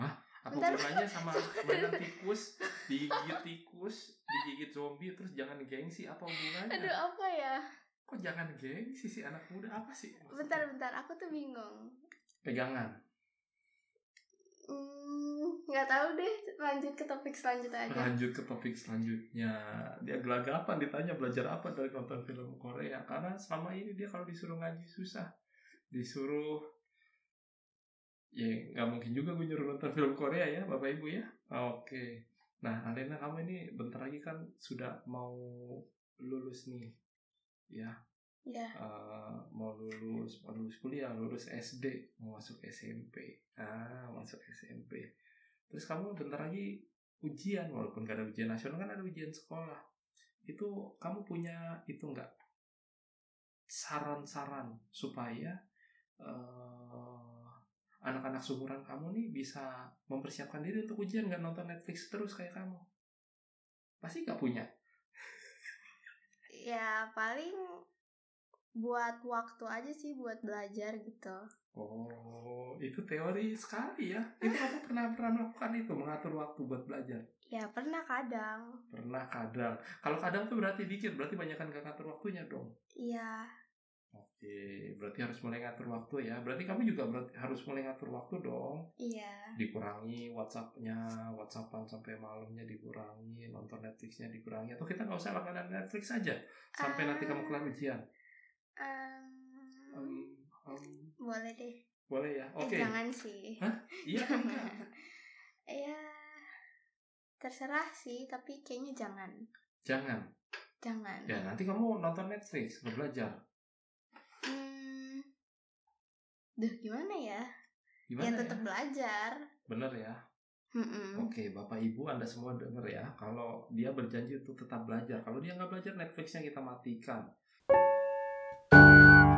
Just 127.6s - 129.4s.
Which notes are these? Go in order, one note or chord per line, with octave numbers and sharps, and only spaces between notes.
C#5 A5
D2 G2 F#6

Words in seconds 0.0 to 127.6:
Apa Bentar. sama mainan tikus, digigit tikus, digigit zombie, terus jangan gengsi? Apa hubungannya? Aduh, apa ya? Kok jangan gengsi sih anak muda? Apa sih? maksudnya? Bentar, bentar, aku tuh bingung. Pegangan. Hmm, nggak tahu deh. Lanjut ke topik selanjutnya aja. Lanjut ke topik selanjutnya. Dia gelagapan ditanya belajar apa dari nonton film Korea. Karena selama ini dia kalau disuruh ngaji susah. Disuruh ya nggak mungkin juga gue nyuruh nonton film Korea ya Bapak Ibu ya. Oke. Nah Alena kamu ini bentar lagi kan sudah mau lulus nih. Ya, Ya, eh, mau lulus, mau lulus kuliah, lulus SD, mau masuk SMP. Ah, masuk SMP. terus kamu bentar lagi ujian walaupun gak ada ujian nasional kan ada ujian sekolah itu kamu punya itu enggak saran-saran supaya uh, anak-anak seumuran kamu nih bisa mempersiapkan diri untuk ujian nggak nonton Netflix terus kayak kamu pasti nggak punya ya paling buat waktu aja sih buat belajar gitu Oh, itu teori sekali ya. Itu aku pernah pernah melakukan itu, mengatur waktu buat belajar. Ya pernah kadang. Pernah kadang. Kalau kadang tuh berarti dikit, berarti banyak kan gak ngatur waktunya dong. Iya. Oke, berarti harus mulai ngatur waktu ya. Berarti kamu juga berarti harus mulai ngatur waktu dong. Iya. Dikurangi WhatsAppnya, WhatsAppan sampai malamnya dikurangi, nonton Netflixnya dikurangi. Atau kita nggak usah langganan Netflix aja sampai uh, nanti kamu kelar ujian. Um, um, Um, boleh deh. Boleh ya. Oke. Okay. Eh, jangan sih. Hah? Iya kan? Iya. terserah sih, tapi kayaknya jangan. Jangan. Jangan. Ya nanti kamu nonton Netflix, belajar. Hmm. Duh, gimana ya? Gimana ya tetap ya? belajar. Bener ya. Mm-mm. Oke, Bapak Ibu Anda semua denger ya. Kalau dia berjanji untuk tetap belajar, kalau dia nggak belajar, Netflixnya kita matikan